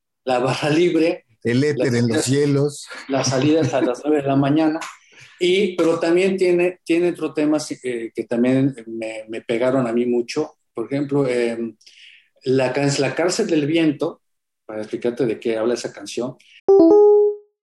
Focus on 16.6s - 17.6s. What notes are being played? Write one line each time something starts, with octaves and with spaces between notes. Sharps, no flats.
G4
E4
G#4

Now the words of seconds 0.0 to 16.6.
La barra libre. El éter en los cielos. Las salidas a las 9 de la mañana. Y, pero también tiene, tiene otro tema que, que también me, me, pegaron a mí mucho. Por ejemplo, em, la, la cárcel del viento, para explicarte de qué habla esa canción,